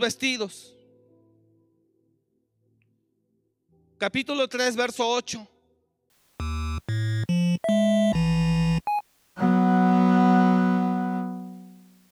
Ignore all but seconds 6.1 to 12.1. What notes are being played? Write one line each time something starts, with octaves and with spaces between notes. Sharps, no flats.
D#2
A2
F3
G#3 E5
A#1 E3
G#5
F#3 B3